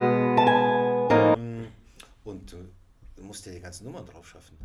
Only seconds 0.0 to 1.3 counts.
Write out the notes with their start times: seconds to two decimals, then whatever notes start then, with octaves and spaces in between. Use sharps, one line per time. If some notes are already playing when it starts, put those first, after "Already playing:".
Already playing: B2 G#3 B3
0.37 A5
0.47 G#5
1.10 A2 F3 A#3 D#4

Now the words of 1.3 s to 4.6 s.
Ähm, und du musst ja die ganzen Nummern drauf schaffen.